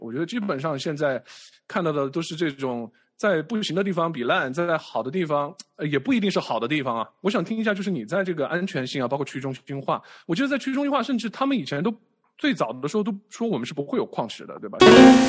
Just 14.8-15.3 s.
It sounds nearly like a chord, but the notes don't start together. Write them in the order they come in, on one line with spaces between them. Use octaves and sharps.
F#4 A3 A#3 C4